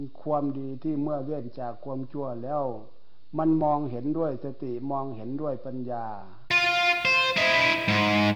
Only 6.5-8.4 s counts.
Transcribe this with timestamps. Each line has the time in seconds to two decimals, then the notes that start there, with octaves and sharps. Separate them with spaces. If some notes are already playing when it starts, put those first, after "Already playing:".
6.51 F4
7.05 C5
7.36 E4 D#5
7.88 G#2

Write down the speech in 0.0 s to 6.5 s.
ความดีที่เมื่อเลื่อนจากความชั่วแล้วมันมองเห็นด้วยสติมองเห็นด้วยปัญญา